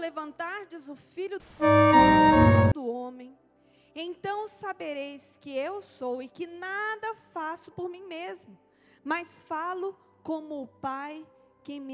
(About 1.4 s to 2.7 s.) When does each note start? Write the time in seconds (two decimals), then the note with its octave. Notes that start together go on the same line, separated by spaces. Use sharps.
1.61 G#2 D#4 D5
1.93 A#1 G3 C4 A#5
2.32 D2 G2 A#2 C#5